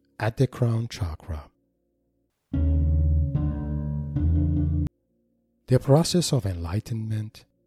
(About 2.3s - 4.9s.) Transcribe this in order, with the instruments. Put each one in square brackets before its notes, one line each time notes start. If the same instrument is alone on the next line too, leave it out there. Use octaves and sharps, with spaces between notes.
[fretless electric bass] D#2 C#3 C#4
D2 D3
E2 C#3 D4
D4
D4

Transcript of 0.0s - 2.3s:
at the crown chakra.